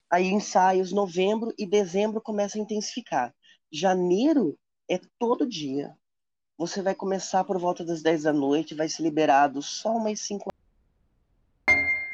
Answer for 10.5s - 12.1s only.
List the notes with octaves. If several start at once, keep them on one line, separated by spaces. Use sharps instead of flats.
C7